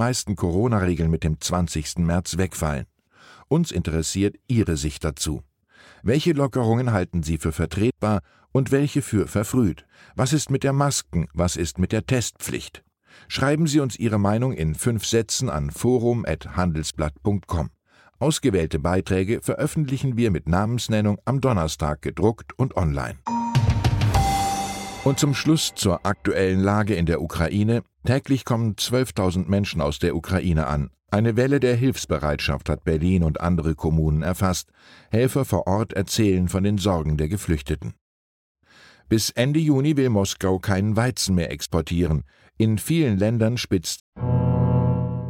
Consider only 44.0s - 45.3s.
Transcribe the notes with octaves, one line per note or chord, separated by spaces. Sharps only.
F1 B2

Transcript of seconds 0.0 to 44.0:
meisten Corona-Regeln mit dem 20. März wegfallen. Uns interessiert Ihre Sicht dazu. Welche Lockerungen halten Sie für vertretbar und welche für verfrüht? Was ist mit der Masken? Was ist mit der Testpflicht? Schreiben Sie uns Ihre Meinung in fünf Sätzen an forum.handelsblatt.com. Ausgewählte Beiträge veröffentlichen wir mit Namensnennung am Donnerstag gedruckt und online. Und zum Schluss zur aktuellen Lage in der Ukraine. Täglich kommen 12.000 Menschen aus der Ukraine an. Eine Welle der Hilfsbereitschaft hat Berlin und andere Kommunen erfasst. Helfer vor Ort erzählen von den Sorgen der Geflüchteten. Bis Ende Juni will Moskau keinen Weizen mehr exportieren. In vielen Ländern spitzt